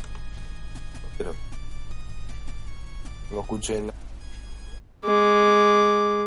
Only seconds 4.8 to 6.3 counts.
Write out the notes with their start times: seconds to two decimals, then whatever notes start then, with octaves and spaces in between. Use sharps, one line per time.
5.05 G#3 D6